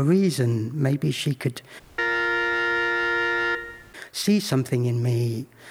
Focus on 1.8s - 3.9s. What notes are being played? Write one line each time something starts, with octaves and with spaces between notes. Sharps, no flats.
F4 A#4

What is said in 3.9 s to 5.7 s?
see something in me